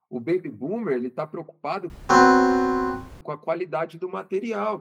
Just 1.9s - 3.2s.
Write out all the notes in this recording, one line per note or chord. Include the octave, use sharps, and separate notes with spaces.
F#3 B3 C4